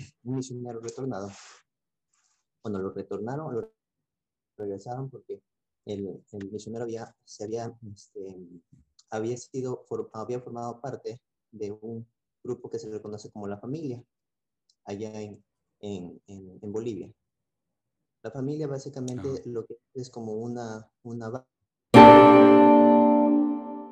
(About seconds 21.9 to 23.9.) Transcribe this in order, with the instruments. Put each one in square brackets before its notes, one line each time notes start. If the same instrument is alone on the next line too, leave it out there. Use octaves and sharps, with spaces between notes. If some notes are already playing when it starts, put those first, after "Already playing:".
[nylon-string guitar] A#3 C4 D4 G4 A4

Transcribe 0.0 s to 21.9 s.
misionero retornado, cuando lo retornaron, lo regresaron porque el, el misionero había, se había, este, había, sido, había formado parte de un grupo que se le conoce como la familia, allá en, en, en, Bolivia. La familia básicamente lo que es como una, una